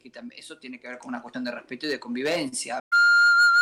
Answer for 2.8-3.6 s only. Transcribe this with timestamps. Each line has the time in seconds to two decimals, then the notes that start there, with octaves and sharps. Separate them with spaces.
2.92 F6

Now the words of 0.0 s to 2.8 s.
que también eso tiene que ver con una cuestión de respeto y de convivencia,